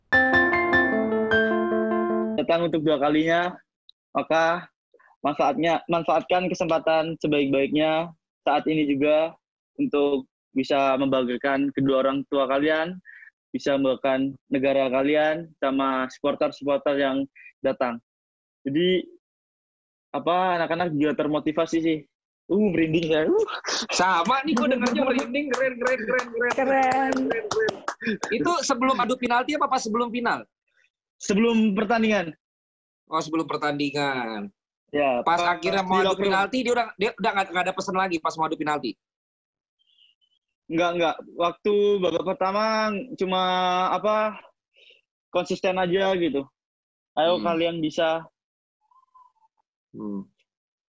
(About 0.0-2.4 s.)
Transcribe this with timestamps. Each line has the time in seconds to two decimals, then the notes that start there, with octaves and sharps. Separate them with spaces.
0.13 C4 A6
0.33 F4 A6
0.52 F4 C7
0.72 C4 A6
0.92 A3
1.12 A4
1.31 A3 G6
1.51 F4
1.71 A3
1.91 F4
2.10 A3